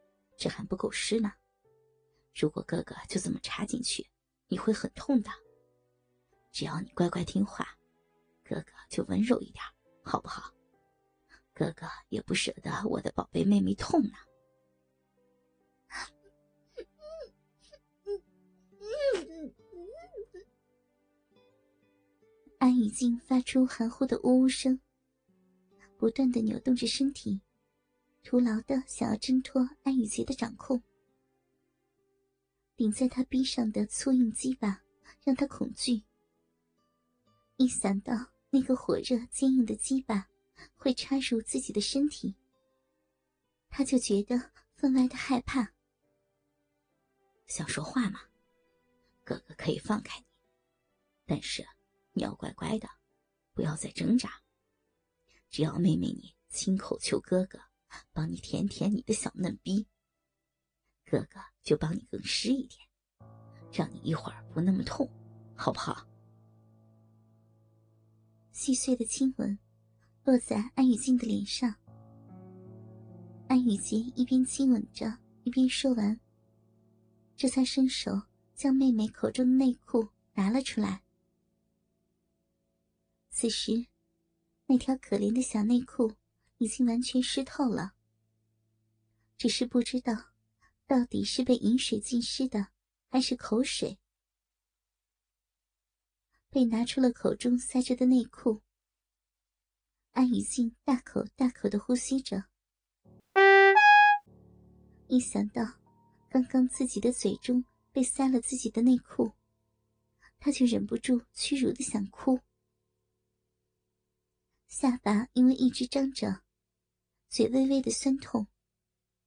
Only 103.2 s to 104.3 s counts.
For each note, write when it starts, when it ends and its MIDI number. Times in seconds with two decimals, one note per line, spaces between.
103.36 103.71 67
103.76 104.10 80